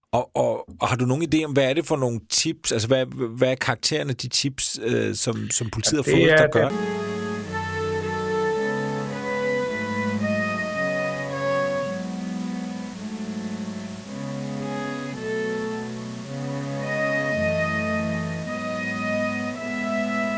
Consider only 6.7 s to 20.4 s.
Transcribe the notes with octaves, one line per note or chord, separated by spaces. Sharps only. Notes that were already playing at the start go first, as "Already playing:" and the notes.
Already playing: G#2 F#3 A3 G#4
F#2 D#3 F#3 A4
A4
C#3 G#3 B3
B4
G#2 F#3 A3
D#5
C#3 F#3 B3
C#5
G#2 F#3 B3
G#2 F#3 A3
C#3 G#3 B3
G#4
B2 F#3 A3 A4
C#3 G#3 B3
D#5
F#2 E3 A3
G#2 F#3 B3 D#5
A2 G#3 B3 E5